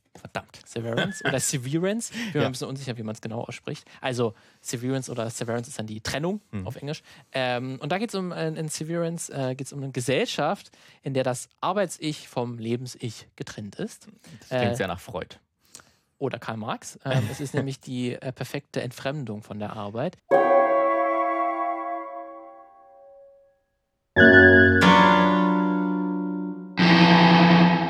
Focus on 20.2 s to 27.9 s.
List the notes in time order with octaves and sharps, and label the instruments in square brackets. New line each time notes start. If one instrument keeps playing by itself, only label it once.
[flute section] E4 F5 C#6 [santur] C#5 G5
[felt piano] F#2 A#3 [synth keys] F#6 G#6 A6
[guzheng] F#3 D4 F4 B4 C#5 D5
[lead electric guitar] F2 E3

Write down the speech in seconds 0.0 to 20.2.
Verdammt. Severance oder Severance. Ich bin mir ja. ein bisschen unsicher, wie man es genau ausspricht. Also Severance oder Severance ist dann die Trennung mhm. auf Englisch. Ähm, und da geht es um, äh, in Severance äh, geht es um eine Gesellschaft, in der das Arbeits-Ich vom Lebens-Ich getrennt ist. Das klingt äh, sehr nach Freud. Oder Karl Marx. Ähm, es ist nämlich die äh, perfekte Entfremdung von der Arbeit.